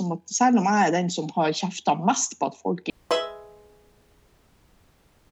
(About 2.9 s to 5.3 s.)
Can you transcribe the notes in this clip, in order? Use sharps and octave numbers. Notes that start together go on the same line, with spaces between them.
G#3 B4 E5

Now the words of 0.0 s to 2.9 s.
om at selv om jeg er den som har kjefta mest på at folk